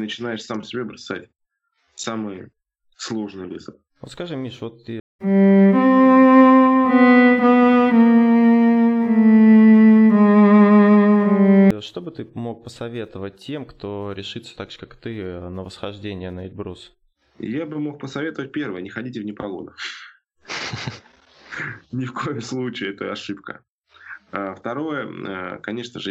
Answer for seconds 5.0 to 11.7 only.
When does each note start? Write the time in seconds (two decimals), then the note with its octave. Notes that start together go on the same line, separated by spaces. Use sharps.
5.25 G3
5.79 C4
6.88 B3
7.42 B3
7.96 A#3
9.06 A3
10.16 G#3
11.24 G3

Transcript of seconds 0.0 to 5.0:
начинаешь сам себе бросать самые сложные вызовы. Вот скажи, Миш, вот